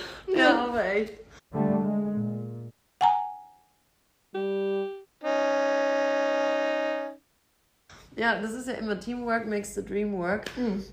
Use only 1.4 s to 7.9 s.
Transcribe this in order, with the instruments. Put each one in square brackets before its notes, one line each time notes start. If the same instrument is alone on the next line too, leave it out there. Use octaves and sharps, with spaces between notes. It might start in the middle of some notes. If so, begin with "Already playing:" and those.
[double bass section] D3 G3 A3
G#3
A#2
[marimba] F#5 G#5 A#5
[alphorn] G3 [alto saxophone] G4
[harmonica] C#4 D#4